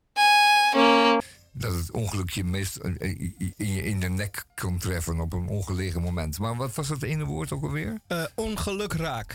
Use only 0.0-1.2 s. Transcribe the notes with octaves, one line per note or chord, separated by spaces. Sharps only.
G#5
A#3 C#4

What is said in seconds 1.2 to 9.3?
dat het ongeluk je meest eh, in je in de nek kan treffen op een ongelegen moment. Maar wat was dat ene woord ook alweer? eh, ongeluk raak.